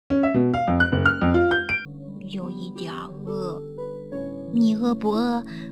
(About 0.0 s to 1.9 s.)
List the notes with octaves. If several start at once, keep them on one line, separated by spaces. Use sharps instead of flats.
C#4
E5
B2
F5
F2
F#6
F#1
F6
F2
F4
G6
D7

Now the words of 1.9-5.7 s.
：“有一点饿。”你饿不饿？